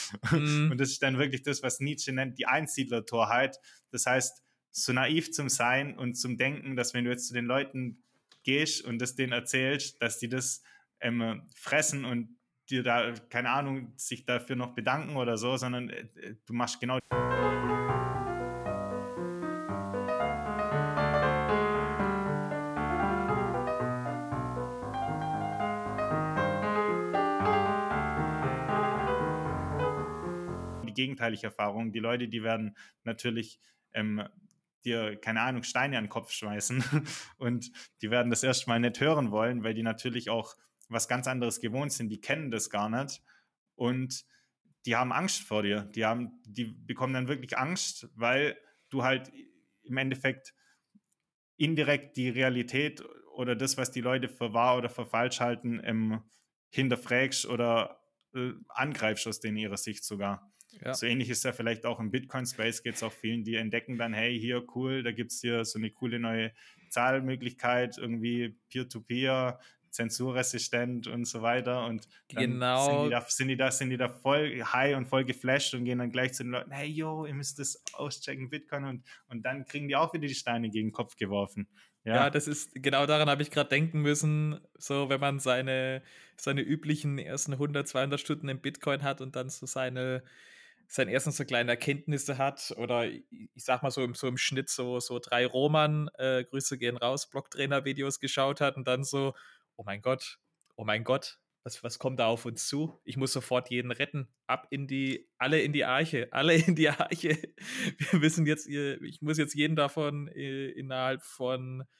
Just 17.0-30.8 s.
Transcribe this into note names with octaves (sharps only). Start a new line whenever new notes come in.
B1 B4
C5
B3
G#4
B4
B2
G#4
B1 G4
B1 G4
F4
B3
G2 D#5
B3
F3
D#4
G2
B3
D#5
D2 F5
G#3
D#5
D3
D2 D5
D5
D2 C5
G#3 G#4
D2
G3
D3
D4
D2
F4
G3 G4
F4
B1 G#4
G4
F4
B3 G4
D#5
B2
D4 F5
B1
B3
G#1
G5
F5
D#3
G5
G#2
F5
G5
G#3 F5
G#1
D#5
D#3
G2 C5
G#3
G#4
F3
D4 G4
G2
G#4
G4
G#3
D2
D#3
C3
G#3 G4
G#4
G4
G#4
D2
G4
B4
D#3
F1
D3
B4
G#4
D#2
F3
F1